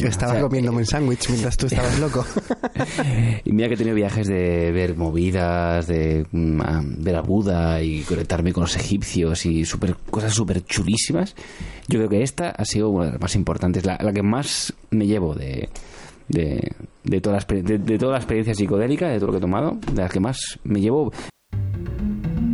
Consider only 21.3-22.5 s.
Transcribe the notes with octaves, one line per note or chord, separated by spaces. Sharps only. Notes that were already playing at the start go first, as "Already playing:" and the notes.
G2
F3
B1
G#3
D#4
E3
A#3